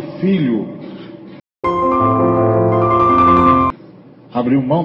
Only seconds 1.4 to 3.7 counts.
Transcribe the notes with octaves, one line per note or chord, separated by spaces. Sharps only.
F3 C6
C4
D6
A2
F3
A2
F3
F3 C6
D6
F3 C6
D6
F2 C6
D6
F3 C6
D6
C3 C6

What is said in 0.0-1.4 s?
o Filho